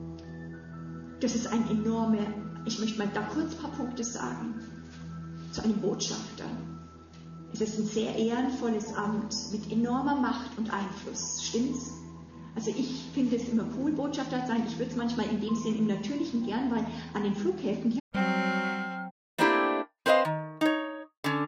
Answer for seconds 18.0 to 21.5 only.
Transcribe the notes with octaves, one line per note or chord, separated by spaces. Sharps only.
F#3 G3 C4 F6
A3 A#3 C4 D4 E4 G4
C4 B4 C5 D#5 F5
D#3
D#4 C#5
D3 C#4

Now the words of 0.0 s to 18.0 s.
Das ist ein enorme, ich möchte mal da kurz ein paar Punkte sagen, zu einem Botschafter. Es ist ein sehr ehrenvolles Amt mit enormer Macht und Einfluss. Stimmt's? Also ich finde es immer cool, Botschafter zu sein. Ich würde es manchmal in dem Sinn im Natürlichen gern, weil an den Flughäfen, die